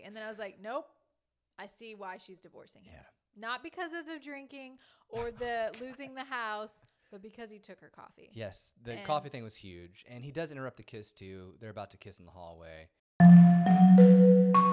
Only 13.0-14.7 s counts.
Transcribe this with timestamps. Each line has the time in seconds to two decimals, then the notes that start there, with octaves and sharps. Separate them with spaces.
13.20 F3
13.66 F#3
13.98 B4
14.55 C#6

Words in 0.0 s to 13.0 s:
And then I was like, nope. I see why she's divorcing him. Yeah. Not because of the drinking or the losing the house, but because he took her coffee. Yes, the And- coffee thing was huge, and he does interrupt the kiss too. They're about to kiss in the hallway.